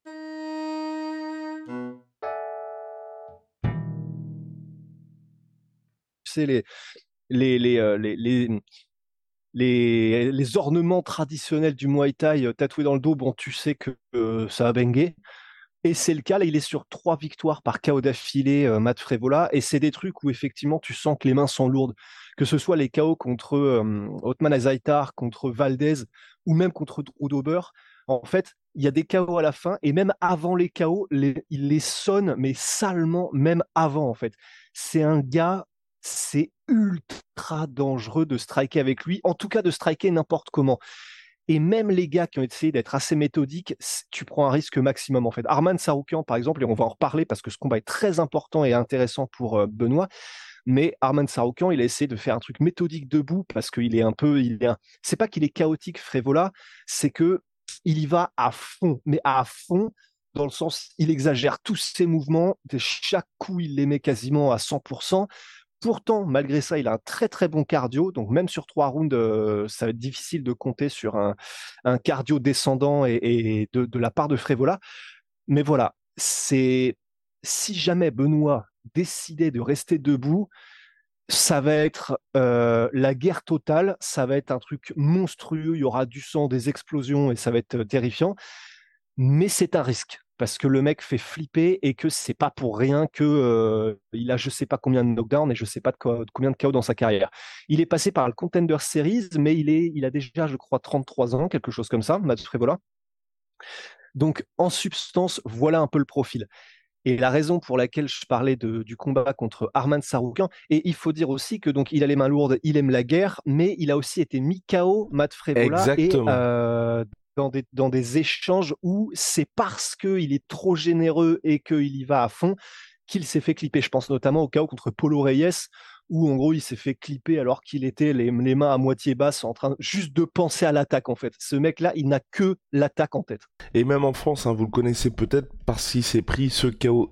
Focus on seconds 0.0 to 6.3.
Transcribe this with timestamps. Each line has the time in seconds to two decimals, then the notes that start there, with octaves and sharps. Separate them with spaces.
0.06 D#4
1.68 B2
2.22 A4 D5 E5 F#5 G#5
3.63 A#2 D#3 E3 G3